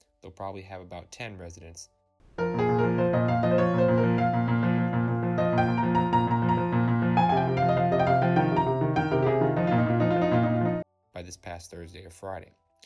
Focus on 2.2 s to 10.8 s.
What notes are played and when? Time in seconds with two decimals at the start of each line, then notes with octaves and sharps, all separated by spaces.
2.38 F3 A#4
2.54 A#2 G#4
2.69 A#2
2.78 F3 A#4
2.98 F3 C5
3.13 A#2 D#5
3.28 A#2 F5
3.43 F3 D#5
3.51 C5
3.58 F3 C#5
3.73 A#2 C5
3.88 A#2
3.98 A#4
4.03 F3
4.18 F3 F5
4.33 A#2
4.48 A#2
4.63 F3
4.78 F3
4.93 A#2
5.08 A#2
5.23 F3
5.38 F3 D#5
5.52 A#2
5.58 G5
5.67 A#2
5.77 A#5
5.83 F3
5.95 F3 A#5
6.12 A#2 A#5
6.27 A#2 A#5
6.42 F3
6.49 A#5
6.57 F3
6.72 A#2
6.87 A#2
7.02 F3
7.17 F3 G#5
7.29 G#5
7.32 C3 G5
7.47 C3
7.57 F5
7.62 F3
7.69 D#5
7.77 F3 F5
7.91 C3 D#5
7.99 G5
8.07 C3 F5
8.22 F3 G5
8.36 D#3 G5
8.52 C3 A#5
8.66 C3
8.81 D#3
8.96 D#3 G5
9.11 C3 A#4
9.22 G4
9.26 C3 G#4
9.41 D#3 F4
9.56 F3 D#4
9.67 A#2 F4
9.78 D#4
9.86 A#2 F4
10.00 F3 D#4
10.10 F4
10.16 F3
10.21 D#4
10.31 A#2 F4
10.43 A#2 D#4
10.54 F4
10.61 F3 D#4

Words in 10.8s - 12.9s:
by this past Thursday or Friday.